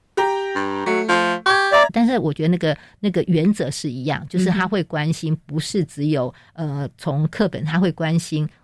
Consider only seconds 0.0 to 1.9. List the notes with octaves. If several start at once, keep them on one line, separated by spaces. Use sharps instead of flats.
G4 G5 A#5
G2
F#3 A3
F3
G4 C#6 G#6
D5 E5 A#5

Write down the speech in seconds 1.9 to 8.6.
但是我觉得那个那个原则是一样，就是他会关心，不是只有呃从课本，他会关心